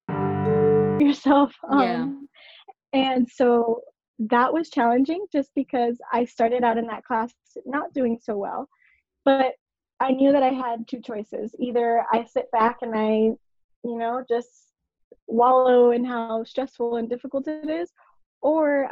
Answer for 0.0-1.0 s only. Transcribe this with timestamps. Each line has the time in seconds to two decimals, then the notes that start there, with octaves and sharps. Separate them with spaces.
0.09 G2 D3 G3
0.45 D3 G3 A4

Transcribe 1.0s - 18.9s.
yourself yeah. Um, and so that was challenging just because i started out in that class not doing so well but I knew that I had two choices. Either I sit back and I, you know, just wallow in how stressful and difficult it is, or